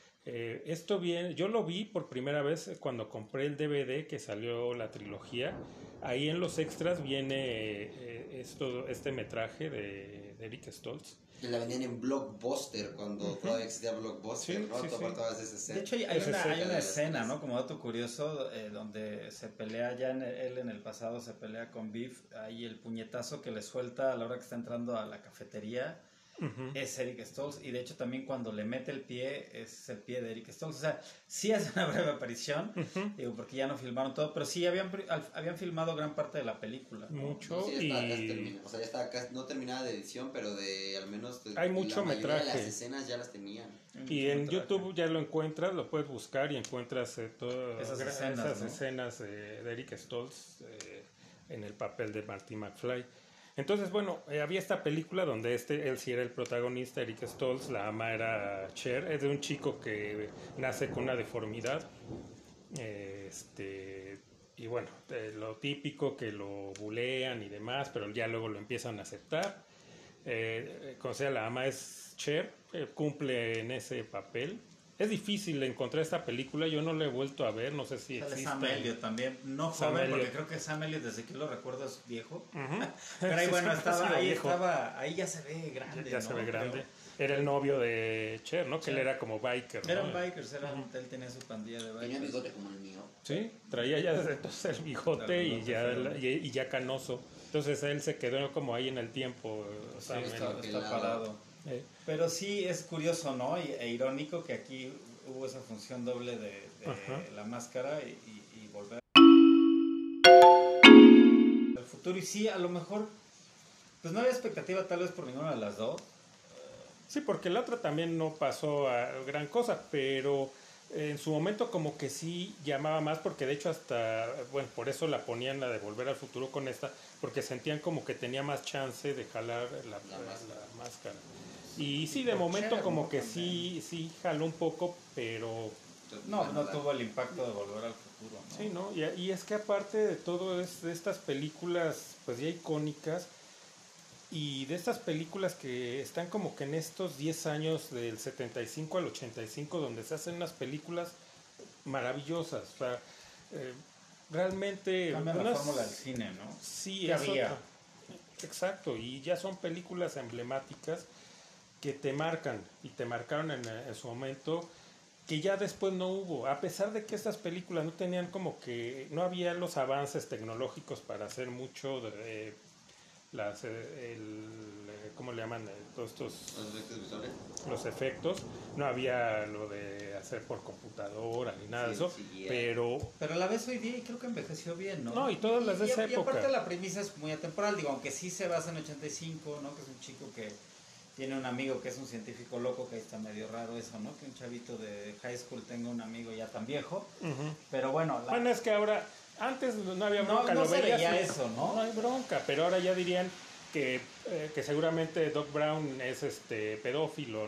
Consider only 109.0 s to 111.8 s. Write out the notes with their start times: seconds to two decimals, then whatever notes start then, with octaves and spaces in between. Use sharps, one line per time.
109.16 C#4 E4
110.24 F#4 C5 F5
110.42 A5
110.83 A#3 B3 C#4 D#4 F4 G#4